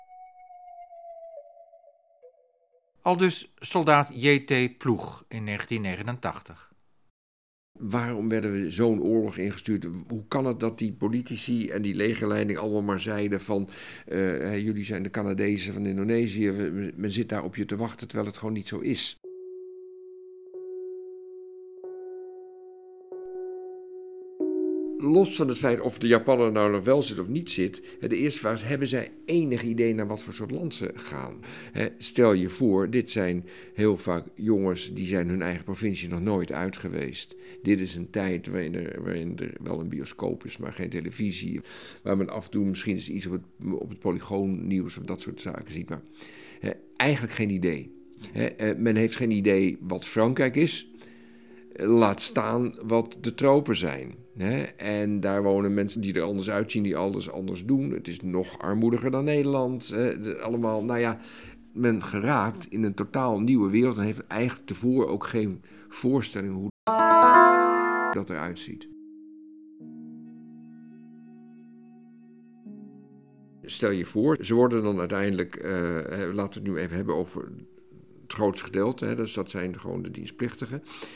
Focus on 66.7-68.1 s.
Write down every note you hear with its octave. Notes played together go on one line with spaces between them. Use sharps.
A3
E4
E4
B3
F4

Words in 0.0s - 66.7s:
Al dus soldaat J.T. Ploeg in 1989. Waarom werden we zo'n oorlog ingestuurd? Hoe kan het dat die politici en die legerleiding allemaal maar zeiden van... Uh, jullie zijn de Canadezen van Indonesië, men zit daar op je te wachten terwijl het gewoon niet zo is. Los van het feit of de Japaner nou nog wel zit of niet zit, de eerste vraag is: hebben zij enig idee naar wat voor soort land ze gaan? Stel je voor, dit zijn heel vaak jongens die zijn hun eigen provincie nog nooit uit geweest. Dit is een tijd waarin er, waarin er wel een bioscoop is, maar geen televisie. Waar men af en toe misschien eens iets op het, op het nieuws of dat soort zaken ziet. Maar eigenlijk geen idee. Eh, men heeft geen idee wat Frankrijk is laat staan wat de tropen zijn. Hè? En daar wonen mensen die er anders uitzien, die alles anders doen. Het is nog armoediger dan Nederland. Allemaal, nou ja, men geraakt in een totaal nieuwe wereld en heeft eigenlijk tevoren ook geen voorstelling hoe